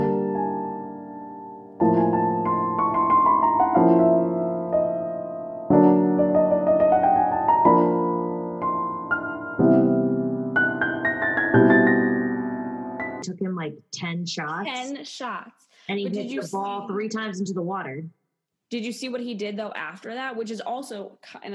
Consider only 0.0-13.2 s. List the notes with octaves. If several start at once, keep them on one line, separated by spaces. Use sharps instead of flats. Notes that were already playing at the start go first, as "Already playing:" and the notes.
Already playing: D3 G3 A#3 A5
G#5
A2 F3 A#3 A5
G#5
A5
C6
C#6
C6
C6
B5
A#5
F#5
F3 A#3 C#4 E4 F5
E5
D#5
D3 F#3 A#3 D4
D5
D#5
D5
D#5
D#5
F#5
G5
G#5
A5
A#5
F3 A#3 D4 B5
C6
F6
C3 E3 G3 B3
F#6
G6
A#6
A6
G#6
B2 G3 C4 E4 G6
A6
A#6
B6